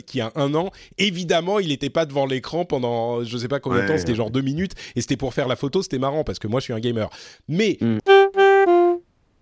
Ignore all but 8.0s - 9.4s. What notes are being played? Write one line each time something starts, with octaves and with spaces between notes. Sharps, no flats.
G4
G4
F4